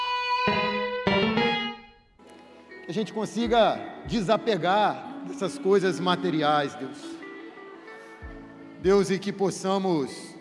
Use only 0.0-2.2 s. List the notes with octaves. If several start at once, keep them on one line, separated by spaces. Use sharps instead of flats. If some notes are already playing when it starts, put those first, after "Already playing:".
Already playing: B4
G#3
G3 A#4
A3
A#3 G#4